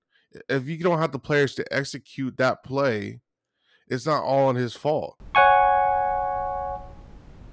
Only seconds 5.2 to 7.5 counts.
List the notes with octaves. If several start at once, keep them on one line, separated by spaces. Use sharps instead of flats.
C#5 F#5 G#5 C#6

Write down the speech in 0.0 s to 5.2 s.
If you don't have the players to execute that play, it's not all on his fault.